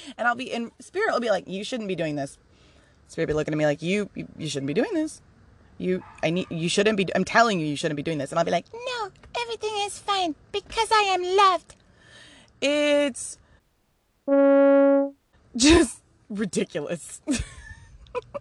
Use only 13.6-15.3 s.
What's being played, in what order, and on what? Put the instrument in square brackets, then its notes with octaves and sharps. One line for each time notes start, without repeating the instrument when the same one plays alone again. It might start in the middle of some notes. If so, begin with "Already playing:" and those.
[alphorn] C#4